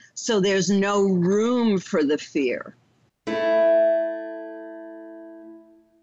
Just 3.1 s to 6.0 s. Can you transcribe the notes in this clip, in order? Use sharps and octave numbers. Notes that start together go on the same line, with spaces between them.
A3 E4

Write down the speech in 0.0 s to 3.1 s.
so there's no room for the fear.